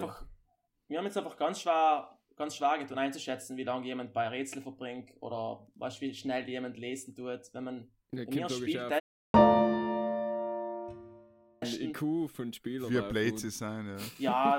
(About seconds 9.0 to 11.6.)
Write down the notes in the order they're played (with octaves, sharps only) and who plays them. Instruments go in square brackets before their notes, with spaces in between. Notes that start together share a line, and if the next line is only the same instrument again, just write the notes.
[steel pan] A3 [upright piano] F4 D5 A#5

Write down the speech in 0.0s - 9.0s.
einfach, wir haben jetzt einfach ganz schwer, ganz schwer getan einzuschätzen, wie lange jemand bei Rätsel verbringt oder was wie schnell jemand lesen tut, wenn man Ja, kommt logisch Spiel auf